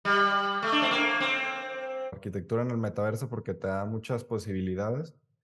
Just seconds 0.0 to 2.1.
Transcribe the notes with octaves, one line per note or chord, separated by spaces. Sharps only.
G3
A3
D4
C4
A#3
C4